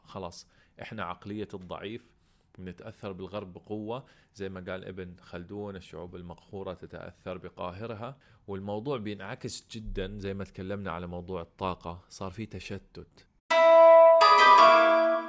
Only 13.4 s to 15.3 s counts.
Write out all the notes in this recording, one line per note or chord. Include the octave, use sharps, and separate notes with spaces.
E4
D4 G#4 B5 D6
G4 B4 D#5 B5
A#3 E4 C#6 D6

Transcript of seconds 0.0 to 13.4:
خلاص إحنا عقلية الضعيف بنتأثر بالغرب بقوة. زي ما قال ابن خلدون الشعوب المقهورة تتأثر بقاهرها. والموضوع بينعكس جدا زي ما تكلمنا على موضوع الطاقة صار في تشتت.